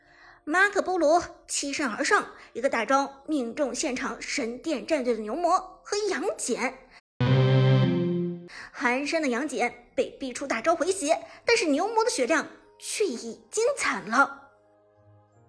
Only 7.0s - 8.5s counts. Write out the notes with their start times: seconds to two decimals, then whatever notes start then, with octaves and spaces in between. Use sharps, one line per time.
7.21 B2
7.27 C3 G3
7.81 F3